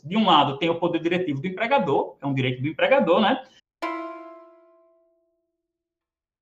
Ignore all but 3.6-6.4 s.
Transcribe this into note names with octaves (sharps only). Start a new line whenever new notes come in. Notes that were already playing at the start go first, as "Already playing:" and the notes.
E4 F4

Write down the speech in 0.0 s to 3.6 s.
De um lado, tem o poder diretivo do empregador, é um direito do empregador, né?